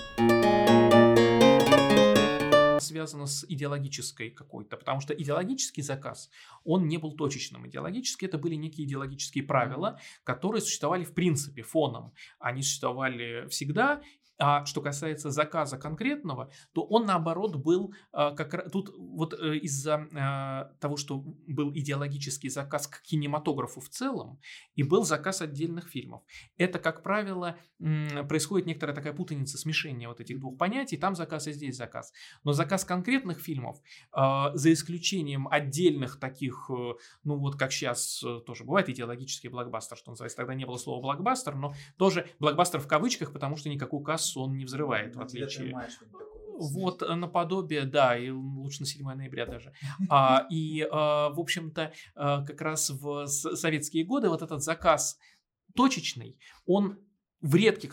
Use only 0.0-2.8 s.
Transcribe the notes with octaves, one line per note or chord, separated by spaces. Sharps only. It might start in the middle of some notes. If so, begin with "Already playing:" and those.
Already playing: C#5
A#2
D5
G#3
A#2 C#5
A#2 D5
A#3 C#5
C#3 C5
C#5
C#3
D5
C#5
G#3
C5
D3 C#5
D3
D5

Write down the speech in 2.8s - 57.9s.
связано с идеологической какой-то, потому что идеологический заказ, он не был точечным. Идеологически это были некие идеологические правила, которые существовали в принципе фоном. Они существовали всегда, а что касается заказа конкретного, то он наоборот был а, как тут вот э, из-за а, того, что был идеологический заказ к кинематографу в целом и был заказ отдельных фильмов. Это, как правило, происходит некоторая такая путаница, смешение вот этих двух понятий. Там заказ и здесь заказ. Но заказ конкретных фильмов, за исключением отдельных таких, э, ну вот как сейчас э, тоже бывает идеологический блокбастер, что называется. Тогда не было слова блокбастер, но тоже блокбастер в кавычках, потому что никакую кассу кассу он не взрывает, в отличие... Вот э, наподобие, да, и лучше на 7 ноября даже. А, и, а, в общем-то, а, как раз в советские годы вот этот заказ точечный, он в редких